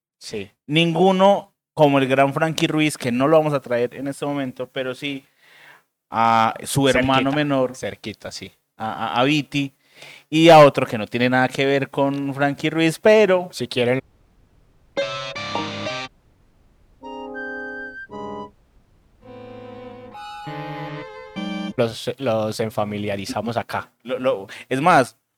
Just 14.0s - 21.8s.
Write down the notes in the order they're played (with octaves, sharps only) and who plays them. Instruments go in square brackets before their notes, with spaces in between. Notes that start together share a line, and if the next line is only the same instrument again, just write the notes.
[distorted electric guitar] C5 E5 [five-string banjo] C#5
[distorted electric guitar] G#2 D5
[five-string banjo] D#3 A#5
[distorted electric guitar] C3 G4 [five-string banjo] D#5
[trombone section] C4 D4 G#4 [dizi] A#5
[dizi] G6
[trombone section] G2 C#3 G#3 [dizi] B5
[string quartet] A2 B3 C4
[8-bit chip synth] G#5 [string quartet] D#6 E6 F#6
[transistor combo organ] D3 D#3 [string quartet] A4 C5
[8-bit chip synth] F#3 G#3 D#4 [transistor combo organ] D5 G5